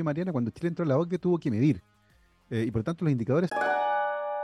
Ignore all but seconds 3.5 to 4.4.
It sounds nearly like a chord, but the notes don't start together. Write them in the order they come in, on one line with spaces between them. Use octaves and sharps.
G#5 D5 F#5 A#5